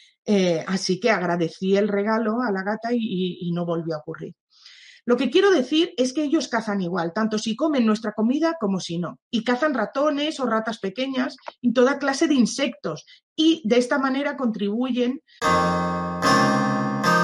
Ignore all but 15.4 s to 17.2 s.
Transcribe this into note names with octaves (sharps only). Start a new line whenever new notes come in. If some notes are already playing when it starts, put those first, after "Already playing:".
F2 D#3 A#3
C#2 C3 D#3 A#3 F4
F3 A#3 D#4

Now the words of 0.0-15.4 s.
Eh, así que agradecí el regalo a la gata y no volvió a ocurrir. Lo que quiero decir es que ellos cazan igual, tanto si comen nuestra comida como si no. Y cazan ratones o ratas pequeñas y toda clase de insectos. Y de esta manera contribuyen